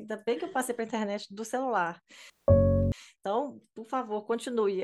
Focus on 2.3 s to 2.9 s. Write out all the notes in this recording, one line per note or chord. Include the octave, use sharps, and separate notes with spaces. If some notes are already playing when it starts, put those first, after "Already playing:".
F#1 C#5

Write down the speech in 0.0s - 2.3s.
Ainda bem que eu passei para internet do celular.